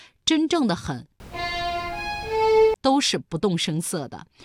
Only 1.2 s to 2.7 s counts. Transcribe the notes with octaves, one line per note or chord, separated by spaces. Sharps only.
F4
G#5
A4